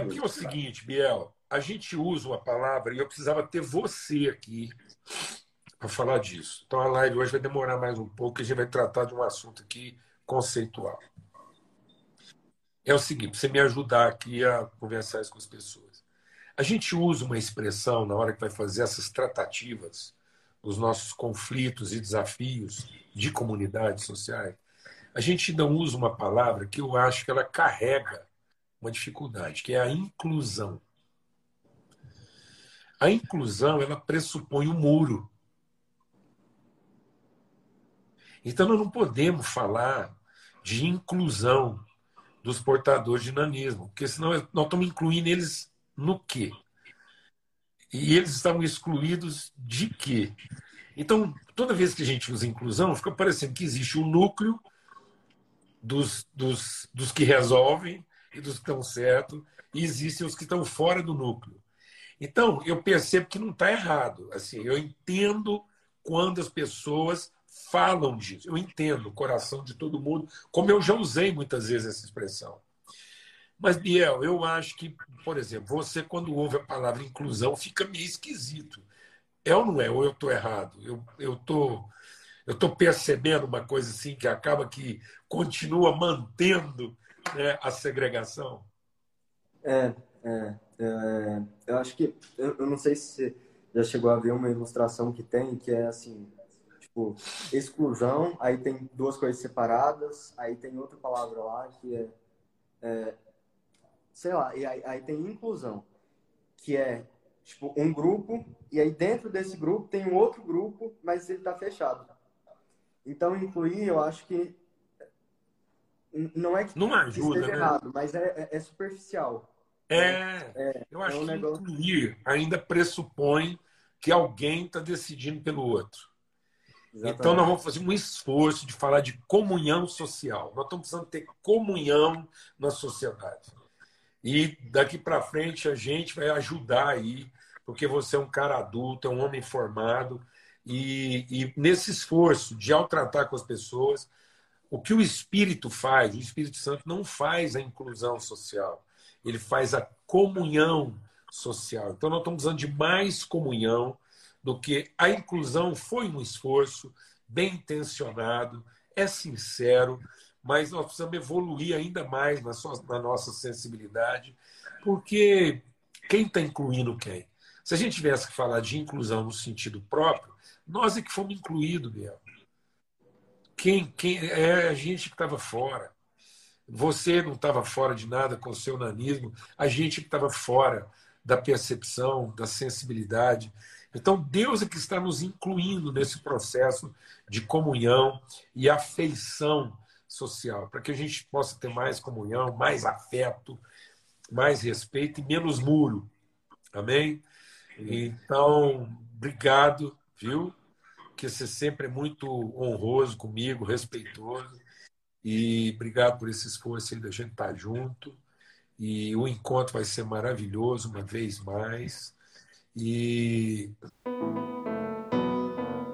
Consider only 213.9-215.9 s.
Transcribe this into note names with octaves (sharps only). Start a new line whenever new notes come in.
B3
A2 E3
B3
F#1 A3
E2 B2 F#3 B3
F#1 B3